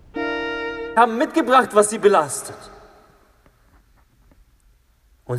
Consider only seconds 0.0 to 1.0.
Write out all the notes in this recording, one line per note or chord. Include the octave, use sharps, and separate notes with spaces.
D4 E4 A#4 F5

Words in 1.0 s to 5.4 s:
haben mitgebracht, was sie belastet. Und